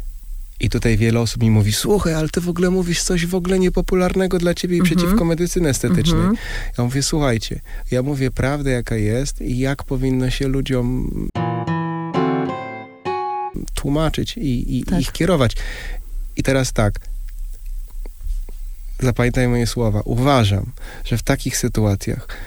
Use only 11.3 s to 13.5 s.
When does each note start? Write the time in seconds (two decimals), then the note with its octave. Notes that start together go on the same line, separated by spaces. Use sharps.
11.35 A#2 E3
11.67 E3
12.14 D3 E3 C4 D4 F4 F#4
12.45 A2 C5
13.05 F#4 G#5